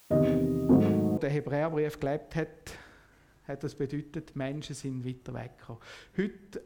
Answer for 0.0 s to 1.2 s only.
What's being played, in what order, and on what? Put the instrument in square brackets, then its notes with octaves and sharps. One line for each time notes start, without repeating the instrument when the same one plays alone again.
[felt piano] E2 C3 D#3 D#5
G#2 D#3 F#3 A3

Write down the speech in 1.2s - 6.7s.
der Hebräerbrief gelebt hat, hat das bedeutet, Menschen sind weiter weggekommen. Heute